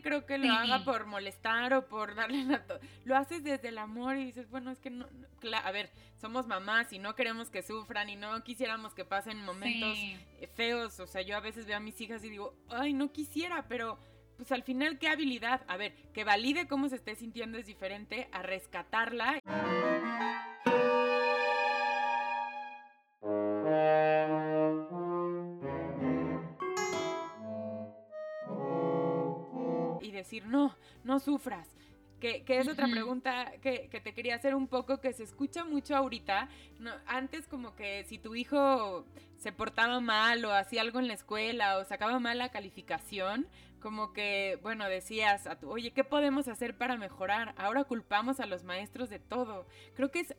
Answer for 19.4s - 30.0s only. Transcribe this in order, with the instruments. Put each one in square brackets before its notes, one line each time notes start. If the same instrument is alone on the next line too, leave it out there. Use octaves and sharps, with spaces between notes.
[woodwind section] G2 C3 G3 G#3 C#4 D#4
F3 F#3 A#3 F4 B4 D5
C4 E4 D#5
A#3
A4 G5 G#5 A#5 B5
[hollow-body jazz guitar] B3 [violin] D5 D#7 [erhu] G#5 [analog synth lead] A#5
[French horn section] G#2
D#3
D#3
F3
[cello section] E2 C#3
E2 D#3 C4
[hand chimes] F#4 C#6
[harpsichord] G#4
[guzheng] E4
[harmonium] G#2 A3
D#5
D3 E3 F#3 G#3 B3
C#3 E3 F3 C#4
E3 F3 A#3 C4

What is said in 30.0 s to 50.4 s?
y decir, no, no sufras. Que, es otra pregunta que, te quería hacer un poco, que se escucha mucho ahorita. No, antes como que si tu hijo se portaba mal o hacía algo en la escuela o sacaba mal la calificación, como que, bueno, decías a tu, oye, ¿qué podemos hacer para mejorar? Ahora culpamos a los maestros de todo. Creo que es